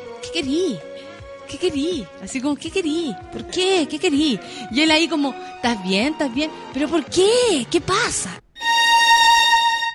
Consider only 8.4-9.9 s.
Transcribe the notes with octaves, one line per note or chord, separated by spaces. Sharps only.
A#5 A#6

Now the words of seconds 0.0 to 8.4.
¿qué querí? ¿Qué querí? Así como, ¿qué querí? ¿Por qué? ¿Qué querí? Y él ahí como, ¿estás bien? ¿Estás bien? ¿Pero por qué? ¿Qué pasa?